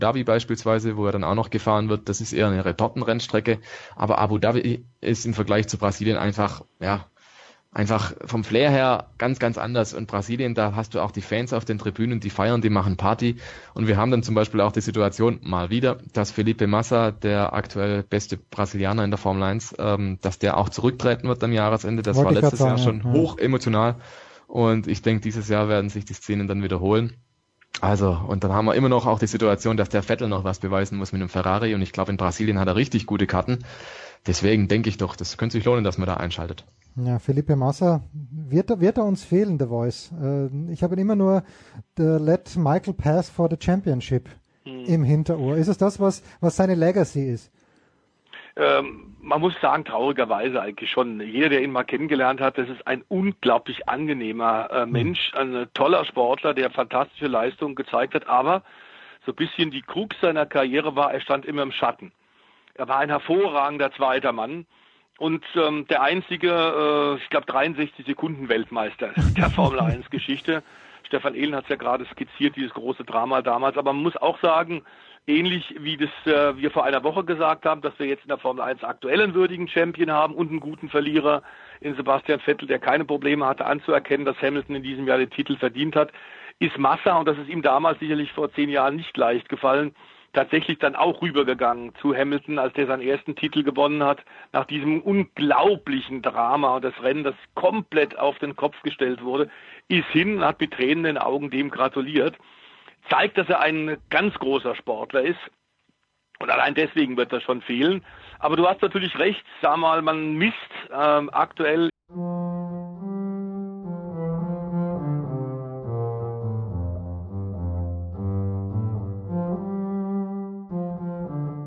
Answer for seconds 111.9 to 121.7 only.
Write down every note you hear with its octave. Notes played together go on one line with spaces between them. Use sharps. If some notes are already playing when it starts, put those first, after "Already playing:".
F3
G3
F3
E3
F3
F3
D3
C3
A#2
A2
F2
F2
G2
F2
G2
A2
G2
F3
G3
F3
F3
D3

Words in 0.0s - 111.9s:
Dhabi beispielsweise, wo er dann auch noch gefahren wird. Das ist eher eine Retortenrennstrecke. Aber Abu Dhabi ist im Vergleich zu Brasilien einfach, ja, einfach vom Flair her ganz, ganz anders. Und Brasilien, da hast du auch die Fans auf den Tribünen, die feiern, die machen Party. Und wir haben dann zum Beispiel auch die Situation mal wieder, dass Felipe Massa, der aktuell beste Brasilianer in der Formel 1, ähm, dass der auch zurücktreten wird am Jahresende. Das Wollte war letztes Jahr schon ja. hoch emotional. Und ich denke, dieses Jahr werden sich die Szenen dann wiederholen. Also, und dann haben wir immer noch auch die Situation, dass der Vettel noch was beweisen muss mit einem Ferrari. Und ich glaube, in Brasilien hat er richtig gute Karten. Deswegen denke ich doch, das könnte sich lohnen, dass man da einschaltet. Ja, Felipe Massa, wird, er, wird er uns fehlen, The Voice? Äh, ich habe immer nur the Let Michael Pass for the Championship hm. im Hinterohr. Ist es das, was, was seine Legacy ist? Ähm, man muss sagen, traurigerweise eigentlich schon. Jeder, der ihn mal kennengelernt hat, das ist ein unglaublich angenehmer äh, hm. Mensch, ein toller Sportler, der fantastische Leistungen gezeigt hat, aber so ein bisschen die Krux seiner Karriere war, er stand immer im Schatten. Er war ein hervorragender zweiter Mann und ähm, der einzige, äh, ich glaube 63 Sekunden Weltmeister der Formel 1 Geschichte. Stefan Ehlen hat es ja gerade skizziert, dieses große Drama damals, aber man muss auch sagen, ähnlich wie das äh, wir vor einer Woche gesagt haben, dass wir jetzt in der Formel 1 aktuell einen würdigen Champion haben und einen guten Verlierer in Sebastian Vettel, der keine Probleme hatte anzuerkennen, dass Hamilton in diesem Jahr den Titel verdient hat, ist Massa, und das ist ihm damals sicherlich vor zehn Jahren nicht leicht gefallen, tatsächlich dann auch rübergegangen zu Hamilton, als der seinen ersten Titel gewonnen hat, nach diesem unglaublichen Drama und das Rennen, das komplett auf den Kopf gestellt wurde, ist hin und hat mit Tränen in den Augen dem gratuliert. Zeigt, dass er ein ganz großer Sportler ist. Und allein deswegen wird das schon fehlen. Aber du hast natürlich recht, sag mal, man misst ähm, aktuell